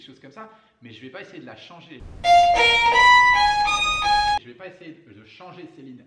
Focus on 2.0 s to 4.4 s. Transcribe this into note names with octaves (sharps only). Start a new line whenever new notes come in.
F5
A#4
B5
G#5
D#6
G#5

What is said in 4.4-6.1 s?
Je vais pas essayer de changer Céline.